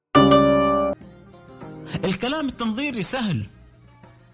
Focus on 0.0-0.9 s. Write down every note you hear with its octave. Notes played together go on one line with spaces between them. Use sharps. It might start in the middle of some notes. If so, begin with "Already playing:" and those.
C#2 C#3 G3 C#4 D5
D5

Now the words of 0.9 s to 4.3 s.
الكلام التنظيري سهل.